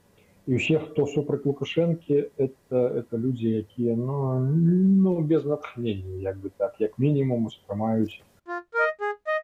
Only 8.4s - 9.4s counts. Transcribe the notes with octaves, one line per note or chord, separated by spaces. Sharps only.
F4
A#4 D#5
G#4
D#5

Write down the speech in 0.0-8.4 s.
і ўсе хто супраць лукашэнкі это это людзі якія ну, ну без натхнення як бы так як мінімум успрымаюць